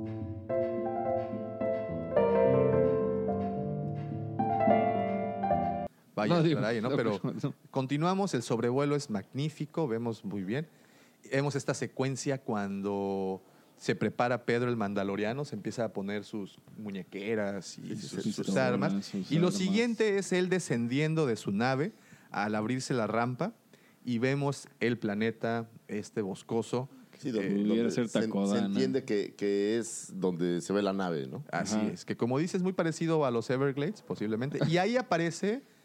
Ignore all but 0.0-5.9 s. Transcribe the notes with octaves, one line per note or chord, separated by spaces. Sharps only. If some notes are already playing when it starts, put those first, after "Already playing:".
Already playing: A2
A2
A#2 C5 E5
A3
G5
F5
A2 C5 E5
A3
A3 C5 E5
E2
C5
G3 A#4 D5
C5 E5
C3
A4 C5
E2 A4 C5
G3
G2 D5 F5
D3
A2
A2
A3 G5
F5
E5
A3 D5 F5
G3
G3
G5
E2 D5 F5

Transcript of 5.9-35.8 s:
vaya No, a digo, ahí, ¿no? no, Pero no. continuamos, el sobrevuelo es magnífico, vemos muy bien. Vemos esta secuencia cuando se prepara Pedro el Mandaloriano, se empieza a poner sus muñequeras y Sí, sus, sus sus pistolas, armas. sus y lo armas. siguiente es él descendiendo de su nave al abrirse la rampa y vemos el planeta, este boscoso. Sí, donde, Eh, pudiera donde ser se, se entiende que, que es donde se ve la nave, ¿no? Así Ajá. es, que como dices, muy parecido a los Everglades, posiblemente. Y ahí aparece